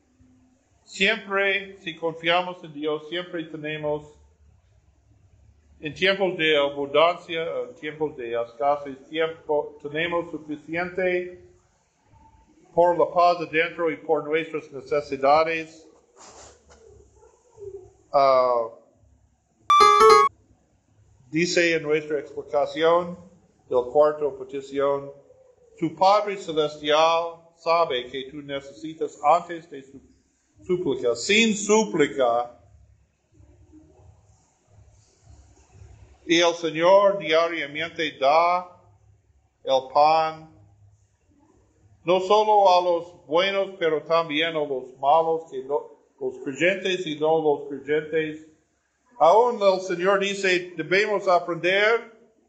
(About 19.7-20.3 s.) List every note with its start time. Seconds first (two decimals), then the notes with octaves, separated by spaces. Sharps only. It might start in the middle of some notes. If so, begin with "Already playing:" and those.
Already playing: D6
19.81 G#4
20.00 A4 C#6
20.10 G#4